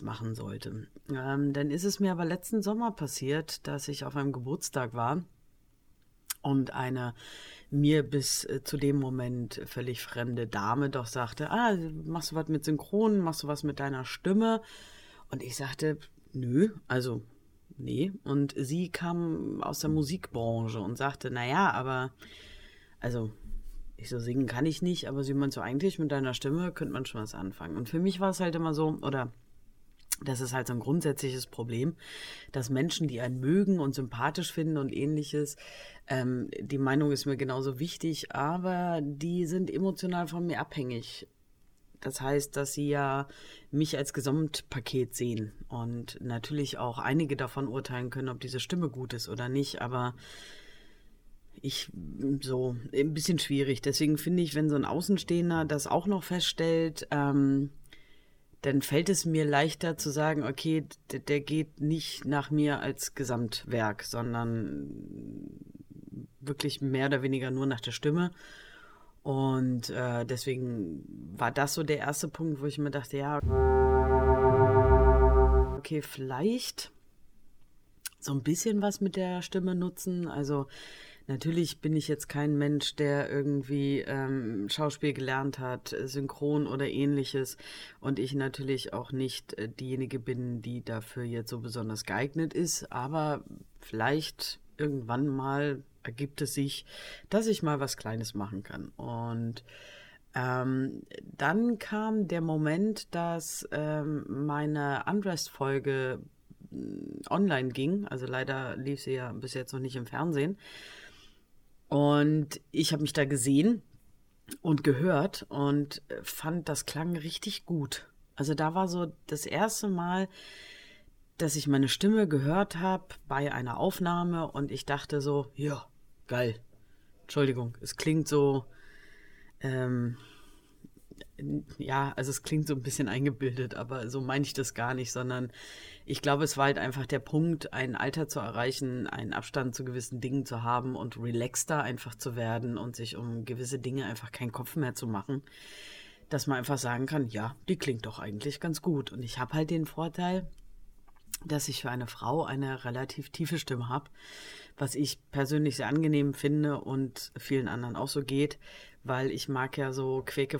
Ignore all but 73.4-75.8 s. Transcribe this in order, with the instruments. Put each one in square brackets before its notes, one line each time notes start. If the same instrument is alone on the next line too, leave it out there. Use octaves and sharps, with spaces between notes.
[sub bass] D2 [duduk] C3
[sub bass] G#2
B1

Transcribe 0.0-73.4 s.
machen sollte. Ähm, dann ist es mir aber letzten Sommer passiert, dass ich auf einem Geburtstag war und eine mir bis äh, zu dem Moment völlig fremde Dame doch sagte, ah, machst du was mit Synchron, machst du was mit deiner Stimme? Und ich sagte, nö, also nee. Und sie kam aus der Musikbranche und sagte, na ja, aber also ich so singen kann ich nicht, aber sie meint so eigentlich mit deiner Stimme könnte man schon was anfangen. Und für mich war es halt immer so, oder das ist halt so ein grundsätzliches Problem, dass Menschen, die einen mögen und sympathisch finden und ähnliches, ähm, die Meinung ist mir genauso wichtig, aber die sind emotional von mir abhängig. Das heißt, dass sie ja mich als Gesamtpaket sehen und natürlich auch einige davon urteilen können, ob diese Stimme gut ist oder nicht, aber ich so ein bisschen schwierig. Deswegen finde ich, wenn so ein Außenstehender das auch noch feststellt, ähm, dann fällt es mir leichter zu sagen, okay, der, der geht nicht nach mir als Gesamtwerk, sondern wirklich mehr oder weniger nur nach der Stimme. Und äh, deswegen war das so der erste Punkt, wo ich mir dachte, ja,